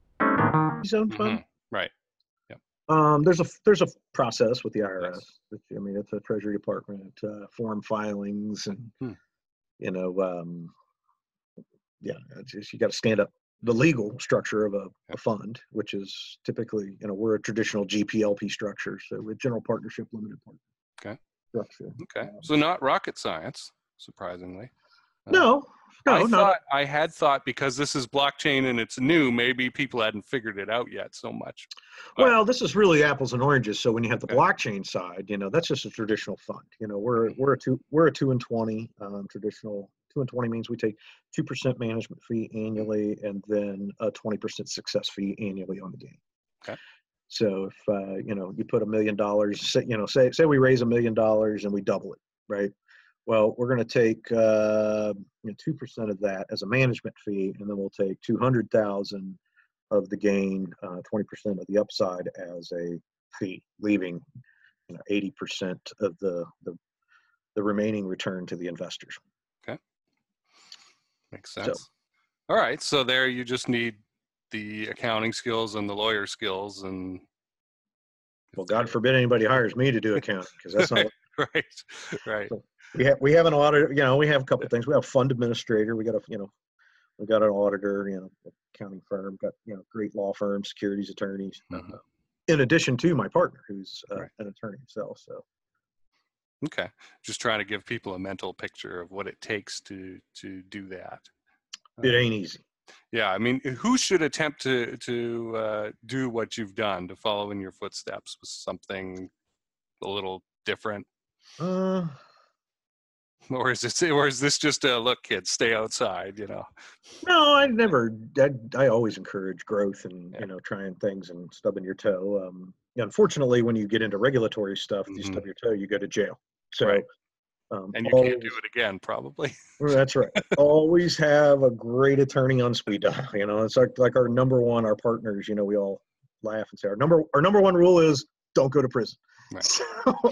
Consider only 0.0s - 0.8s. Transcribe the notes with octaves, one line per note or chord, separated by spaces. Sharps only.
G3 A3 C4 C#4 D#4
A2 D#3 G#3 A#3 B3 D4
D#3
A#3